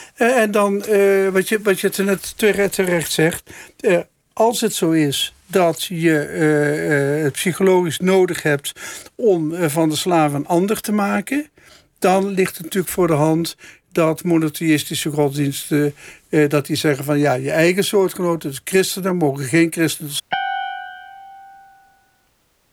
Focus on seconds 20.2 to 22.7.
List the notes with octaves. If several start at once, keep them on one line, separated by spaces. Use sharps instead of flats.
F#5 G5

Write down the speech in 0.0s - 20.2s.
En dan, wat, je, wat je net terecht, terecht zegt... eh, als het zo is dat je eh, het psychologisch nodig hebt om van de slaaf een ander te maken, dan ligt het natuurlijk voor de hand dat monotheïstische godsdiensten eh, dat die zeggen van ja, je eigen soortgenoten, dus christenen, mogen geen christenen tot